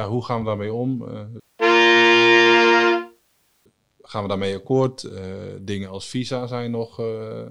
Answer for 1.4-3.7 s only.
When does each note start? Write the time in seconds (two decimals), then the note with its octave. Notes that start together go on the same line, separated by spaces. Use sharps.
1.62 A#3 F4 A#4